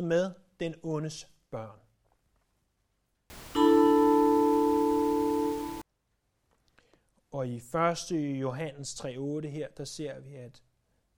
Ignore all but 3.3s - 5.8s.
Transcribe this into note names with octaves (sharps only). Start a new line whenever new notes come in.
D4 E4 A4 A5 B5